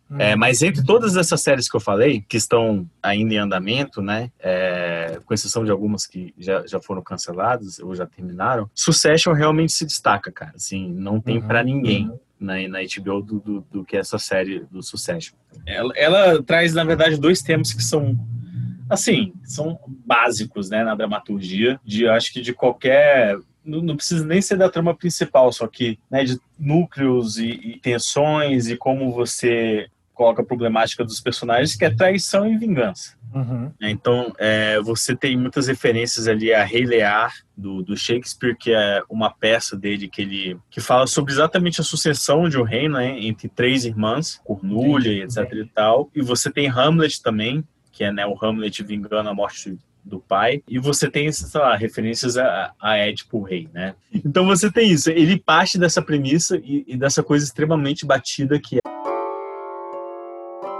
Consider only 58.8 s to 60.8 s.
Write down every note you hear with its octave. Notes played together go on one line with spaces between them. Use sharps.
D4 E4 D#5 F#5
F4 G4 A4 C#5
C#5
G3 D5 C6 E6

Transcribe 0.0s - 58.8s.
Hum. É, mas entre todas essas séries que eu falei, que estão ainda em andamento, né? é, com exceção de algumas que já, já foram canceladas ou já terminaram, Succession realmente se destaca, cara. Assim, não tem Uhum. pra ninguém na, na HBO do, do, do que essa série do Succession. Ela, ela traz, na verdade, dois temas que são, assim, são básicos, né, na dramaturgia, de acho que de qualquer não, não precisa nem ser da trama principal, só que né, de núcleos e, e tensões e como você coloca a problemática dos personagens, que é traição e vingança. Uhum. né? Então, é, você tem muitas referências ali a Rei Lear, do, do Shakespeare, que é uma peça dele que ele que fala sobre exatamente a sucessão de um reino né, entre três irmãs, Cornúlia e etc e tal. E você tem Hamlet também, que é né, o Hamlet vingando a morte do pai, e você tem, sei lá, referências a, a Édipo Rei, né? Então você tem isso, ele parte dessa premissa e, e dessa coisa extremamente batida que